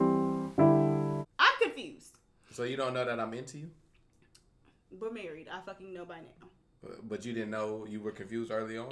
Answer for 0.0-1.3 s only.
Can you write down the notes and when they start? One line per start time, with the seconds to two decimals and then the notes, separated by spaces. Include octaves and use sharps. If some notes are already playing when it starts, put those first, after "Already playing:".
Already playing: E3 G3 C4
0.58 D3 G3 E4 G4